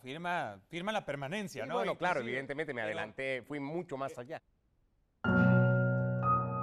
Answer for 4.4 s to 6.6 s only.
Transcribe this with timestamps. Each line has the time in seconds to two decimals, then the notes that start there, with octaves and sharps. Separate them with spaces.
5.24 B2 F#3 F6
6.23 D#6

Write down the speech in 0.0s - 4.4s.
firma, firma la permanencia, ¿no? Bueno, claro, evidentemente me adelanté, fui mucho más allá.